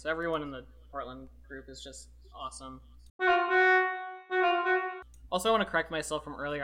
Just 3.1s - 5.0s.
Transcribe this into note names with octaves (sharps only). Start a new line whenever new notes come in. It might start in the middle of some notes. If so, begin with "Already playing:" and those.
F#4
F4
F#4
F#4
F4
F#4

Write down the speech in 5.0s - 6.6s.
Also, I want to correct myself from earlier.